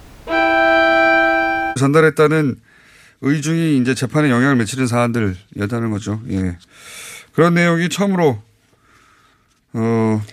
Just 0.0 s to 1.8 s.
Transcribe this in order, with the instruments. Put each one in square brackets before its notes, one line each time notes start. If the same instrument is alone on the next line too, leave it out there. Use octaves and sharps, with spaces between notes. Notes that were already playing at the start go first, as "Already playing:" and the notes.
[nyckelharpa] E4 G5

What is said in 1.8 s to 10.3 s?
전달했다는 의중이 이제 재판에 영향을 미치는 사안들이었다는 거죠. 예. 그런 내용이 처음으로 어,